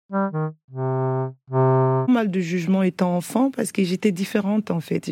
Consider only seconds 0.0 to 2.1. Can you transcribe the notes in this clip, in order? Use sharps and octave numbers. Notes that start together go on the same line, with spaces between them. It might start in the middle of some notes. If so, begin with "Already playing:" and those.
G3
D#3
C3
C3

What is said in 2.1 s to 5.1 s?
mal de jugements étant enfant, parce que j'étais différente en fait.